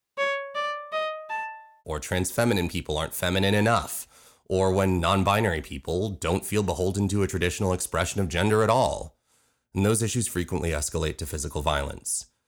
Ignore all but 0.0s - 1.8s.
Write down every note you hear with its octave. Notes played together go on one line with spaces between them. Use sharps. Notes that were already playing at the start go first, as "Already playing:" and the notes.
C#5
D5
D#5
A5